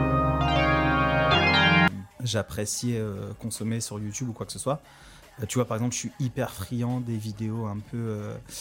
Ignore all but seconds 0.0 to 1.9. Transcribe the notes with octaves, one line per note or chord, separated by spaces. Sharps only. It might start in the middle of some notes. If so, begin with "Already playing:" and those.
Already playing: C#2 C3 D#3 D#5
F5
G5
C#5 F5
F2 D#3 G3 F5 G#5
C6
G5 A#5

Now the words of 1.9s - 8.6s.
j'appréciais consommer sur YouTube ou quoi que ce soit, tu vois, par exemple, je suis hyper friand des vidéos un peu, euh,